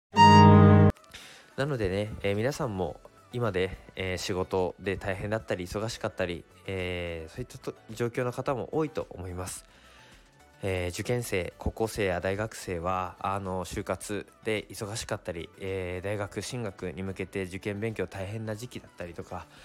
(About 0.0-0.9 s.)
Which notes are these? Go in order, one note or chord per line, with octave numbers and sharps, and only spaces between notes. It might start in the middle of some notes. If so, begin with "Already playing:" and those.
G2 D#3 G#3 A#5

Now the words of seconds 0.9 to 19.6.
なのでね、えー、皆さんも今で、えー、仕事で大変だったり忙しかったり、えー、そういった状況の方も多いと思います。えー、受験生高校生や大学生はあの就活で忙しかったり、えー、大学進学に向けて受験勉強大変な時期だったりとか